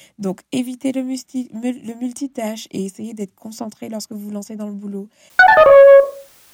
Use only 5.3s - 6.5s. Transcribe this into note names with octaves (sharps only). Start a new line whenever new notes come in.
F#5
A5
D#5
C#5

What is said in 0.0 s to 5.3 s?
Donc évitez le, multitâche et essayez d'être concentré lorsque vous vous lancez dans le boulot.